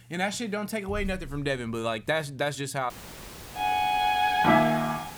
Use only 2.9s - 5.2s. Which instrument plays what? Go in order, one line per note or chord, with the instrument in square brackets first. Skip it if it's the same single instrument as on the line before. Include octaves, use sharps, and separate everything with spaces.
[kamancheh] F#5 G#5
[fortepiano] D#2 A#2 E5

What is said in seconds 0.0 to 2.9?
And that shit don't take away nothing from Devin, but like that's that's just how